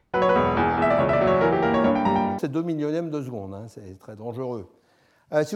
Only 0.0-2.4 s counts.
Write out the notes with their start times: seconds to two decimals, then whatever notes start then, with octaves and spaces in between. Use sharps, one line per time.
0.14 F#3 B4
0.22 C#5
0.29 B4
0.36 E1
0.57 E2
0.77 E2 E5
0.90 D5
0.98 C#2 C#5
1.09 E5
1.13 D5
1.21 F#3
1.27 C#5
1.41 E3 A#4
1.52 G4
1.63 A#3 A#4
1.74 C#5
1.84 G2 C#5
1.95 G5
2.05 G3 A#5
2.16 G5